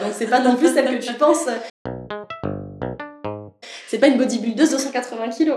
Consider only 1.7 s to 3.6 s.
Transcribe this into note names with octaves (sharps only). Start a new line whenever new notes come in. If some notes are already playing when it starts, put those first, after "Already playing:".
B1
G#3
E5
G1
B1
D4
G#2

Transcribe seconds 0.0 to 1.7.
Donc c'est pas non plus celle que tu penses.